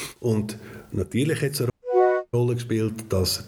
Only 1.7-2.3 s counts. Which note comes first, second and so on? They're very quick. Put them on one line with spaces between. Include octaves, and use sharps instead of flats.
B4 F#5 F#4 D#5